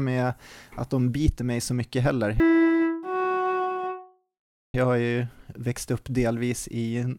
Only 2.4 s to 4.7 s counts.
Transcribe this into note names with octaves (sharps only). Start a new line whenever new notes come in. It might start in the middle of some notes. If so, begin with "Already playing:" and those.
Already playing: E4
F#4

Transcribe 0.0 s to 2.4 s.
med att de biter mig så mycket heller.